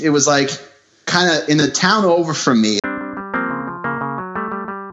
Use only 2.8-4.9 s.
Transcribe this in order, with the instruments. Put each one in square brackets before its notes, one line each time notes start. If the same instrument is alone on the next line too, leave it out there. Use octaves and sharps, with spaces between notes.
[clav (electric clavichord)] G3 C4 D4
G3
G3
F3 A#3 C4
C#3
F3
C#3 A#3
C#3
F#3
G3 A3
G3
G3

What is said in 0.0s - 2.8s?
It was like kind of in the town over from me.